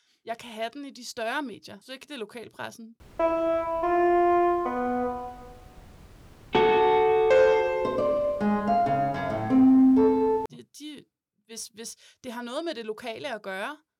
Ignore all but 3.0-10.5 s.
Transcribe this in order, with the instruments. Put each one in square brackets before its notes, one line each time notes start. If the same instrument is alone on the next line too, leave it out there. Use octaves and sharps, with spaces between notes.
[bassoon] E4
F4
B3
[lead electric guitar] F#4 A4
[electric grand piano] C5
[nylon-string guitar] C5
D5
G#3
F5
C#3
F#2
A2
C4
A4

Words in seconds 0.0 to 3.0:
Jeg kan have den i de større medier, så ikke det lokalpressen.